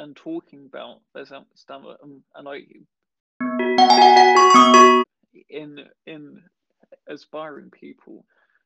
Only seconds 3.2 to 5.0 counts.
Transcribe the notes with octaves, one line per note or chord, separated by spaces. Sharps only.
B3
F#4
B3 F#5
G#5
F#4 F#5
F#4 F#5
F#4 C#6
C#6
B3 D#6
F#4 C#6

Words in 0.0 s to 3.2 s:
and talking about their stammer and, and like